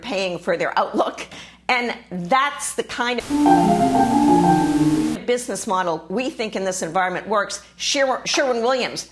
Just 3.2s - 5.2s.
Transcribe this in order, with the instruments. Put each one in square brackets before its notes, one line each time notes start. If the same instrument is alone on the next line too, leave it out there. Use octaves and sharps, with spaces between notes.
[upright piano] D4
F3 G5
F5
G#3
F5
C3 F5
A#3 G5
D4 G#5
F3 G#5
D#3 G5
D4
D#3
A#3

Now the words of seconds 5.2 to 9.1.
of business model we think in this environment works. Sherwin Williams,